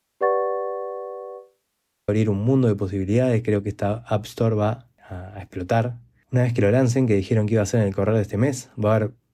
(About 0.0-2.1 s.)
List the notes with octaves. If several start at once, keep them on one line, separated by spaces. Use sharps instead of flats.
G4 B4 D5 F#5 C#6 A6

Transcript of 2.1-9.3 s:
abrir un mundo de posibilidades, creo que esta App Store va a, explotar. Una vez que lo lancen, que dijeron que iba a ser en el correr de este mes, va a haber